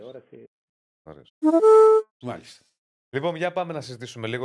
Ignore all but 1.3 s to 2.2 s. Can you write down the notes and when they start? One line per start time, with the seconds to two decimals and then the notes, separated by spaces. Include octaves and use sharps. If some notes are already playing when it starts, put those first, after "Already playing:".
1.43 D#4
1.52 E4
1.61 A4